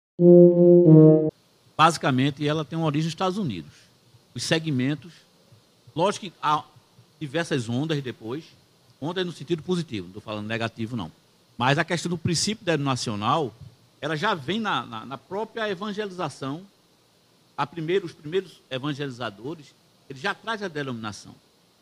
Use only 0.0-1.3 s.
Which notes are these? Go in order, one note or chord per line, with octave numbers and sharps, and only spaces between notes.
F3
F3
D#3